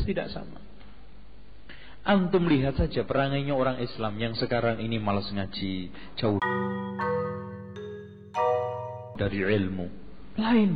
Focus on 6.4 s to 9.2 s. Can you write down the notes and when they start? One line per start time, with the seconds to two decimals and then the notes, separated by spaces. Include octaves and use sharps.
6.42 G2 B2 G3 F#4 A5
6.99 F#2 A2 D#3 B4 D#6
7.76 G#4
8.34 G2 A#2 B4 D#5 F#5 A#5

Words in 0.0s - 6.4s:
tidak sama. Antum lihat saja perangainya orang Islam yang sekarang ini malas ngaji, jauh